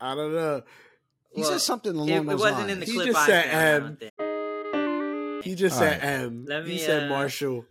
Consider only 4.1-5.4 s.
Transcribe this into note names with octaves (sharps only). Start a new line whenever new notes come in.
D#4 G#4
G#4
D4 G4
F4
G4
G#4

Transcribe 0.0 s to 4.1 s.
I don't know. He Well, said something along it- it those wasn't lines. in the He clip just said found, I M.